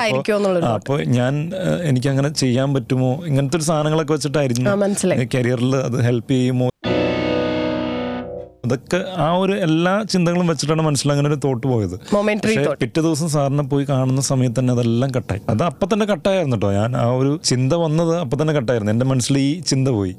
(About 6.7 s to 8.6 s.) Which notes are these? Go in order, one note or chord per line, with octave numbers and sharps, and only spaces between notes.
B1 F2 B3 D#4 A4 B4 C#5 D5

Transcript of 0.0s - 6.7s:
ആയിരിക്കുമോ എന്നുള്ളൊരു അപ്പൊ- ഞാൻ എനിക്ക് അങ്ങനെ ചെയ്യാൻ പറ്റുമോ? ഇങ്ങനത്തെ ഒരു സാധനങ്ങളൊക്കെ വെച്ചിട്ടായിരുന്നു. കരിയറിൽ അത് ഹെൽപ്പ് ചെയ്യുമോ?